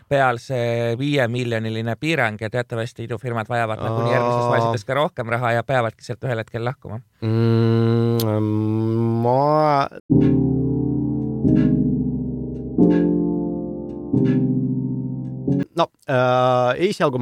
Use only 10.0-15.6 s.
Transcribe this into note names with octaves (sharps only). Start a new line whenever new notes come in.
D2 C3 E3
C2 C3 D#3 G#3 B3
F3 A3 D4 G4
C3 D#3 G3 B3
C#3 F#3 C#4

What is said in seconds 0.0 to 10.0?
peal see viiemiljoniline piirang ja teatavasti idufirmad vajavad nagunii järgmises faasis ka rohkem raha ja peavadki sealt ühel hetkel lahkuma mm,? Ma,